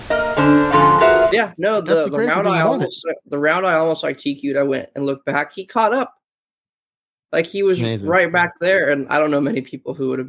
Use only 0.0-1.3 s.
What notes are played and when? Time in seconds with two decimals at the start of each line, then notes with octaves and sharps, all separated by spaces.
0.10 A#3 A#4 D#5
0.37 D3 C#4 D4 C5
0.72 G#2 D3 F3 C#4 F4 A4
1.01 F4 F#4 G#4 A#4 B4 E5